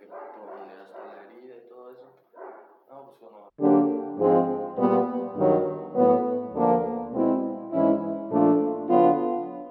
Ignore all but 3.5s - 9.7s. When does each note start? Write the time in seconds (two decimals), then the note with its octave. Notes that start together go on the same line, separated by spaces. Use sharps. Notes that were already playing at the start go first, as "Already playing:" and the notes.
3.59 D3 F#3 A#3 D4 G4
4.18 G#2 F3 G#3 C4 F4
4.77 A#2 G3 B3
5.36 G2 D#3 F#3
5.95 A2 F#3 B3
6.53 D2 D3 F3 A#3 D4
7.12 B2 G#3 C4 E4
7.71 G#2 E3 G#3 C#4 E4
8.30 A#2 F3 A3 D4 F4
8.88 D3 F#3 B3 D4 F4